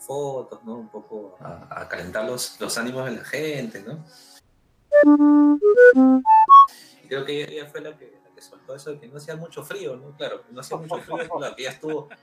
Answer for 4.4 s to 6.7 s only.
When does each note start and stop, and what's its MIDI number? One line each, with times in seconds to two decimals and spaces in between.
4.92 5.02 74
5.05 5.15 62
5.18 5.52 62
5.62 5.74 68
5.76 5.90 71
5.95 6.15 60
6.27 6.44 81
6.49 6.61 85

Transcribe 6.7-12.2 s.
Y creo que ella, ella fue la que, que soltó eso de que no hacía mucho frío, ¿no? Claro, no hacía mucho frío, claro, ella estuvo,